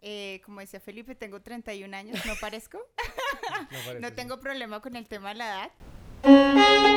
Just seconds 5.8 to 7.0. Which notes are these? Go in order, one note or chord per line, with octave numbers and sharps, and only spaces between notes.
C#4
G#4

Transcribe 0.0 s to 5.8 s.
eh, como decía Felipe, tengo 31 años, ¿no parezco? parece, no sí. tengo problema con el tema de la edad.